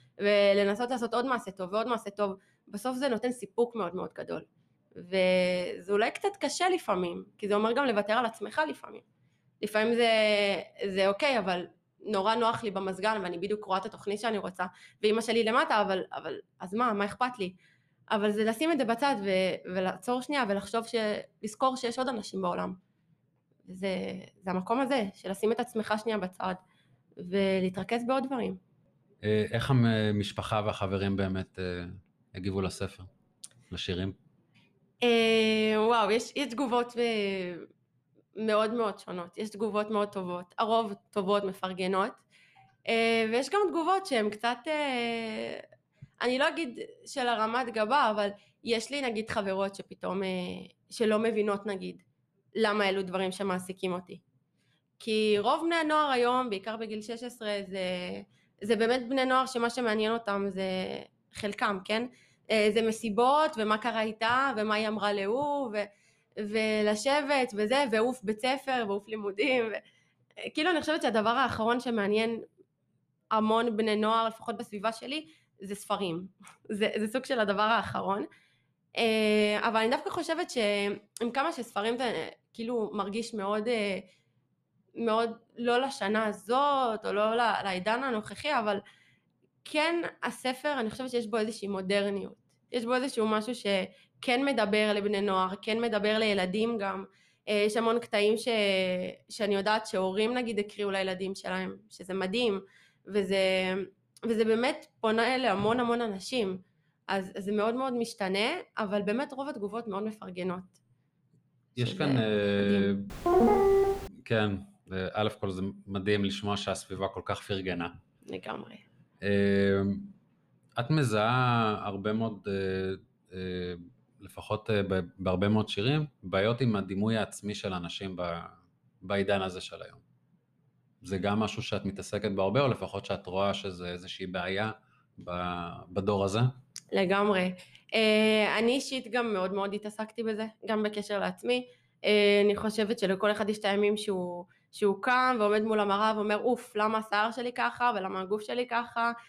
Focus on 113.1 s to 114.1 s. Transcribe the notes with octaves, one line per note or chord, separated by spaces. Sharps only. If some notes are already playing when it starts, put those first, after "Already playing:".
F4
F#4
A#3
G#4
G4